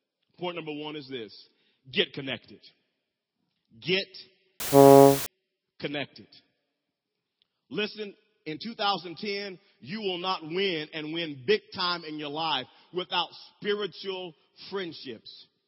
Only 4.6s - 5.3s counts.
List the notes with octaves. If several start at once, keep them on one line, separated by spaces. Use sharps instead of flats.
C#3